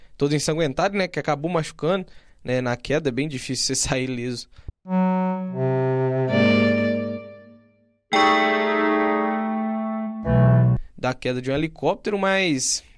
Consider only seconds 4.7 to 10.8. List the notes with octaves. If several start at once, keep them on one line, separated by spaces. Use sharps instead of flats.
F#3
C3
G#2 A#3 D5
G3 A3 D#4 G#4 G5 C#6
B1 E3 A3